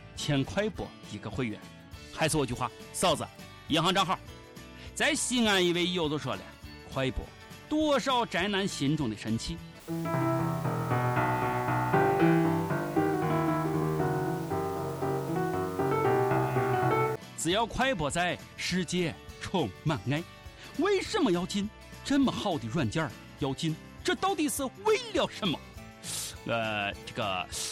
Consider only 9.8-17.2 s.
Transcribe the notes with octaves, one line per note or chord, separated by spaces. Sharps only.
E3
E4
C3
E4
E2
E1
B2
B1
B2
B1
G1 G4
E3
G2
G1
D#3 G4
F#4
D#2
E4
D#3 E4
G4
D#2
G4
F#1 F#4
E3
F#2 G4
F#1
F#1 G4
E3
F#4
F#2 F#4
F#1 G4
A4
B2 G4
C2
B2 G4
F#4
C2
A4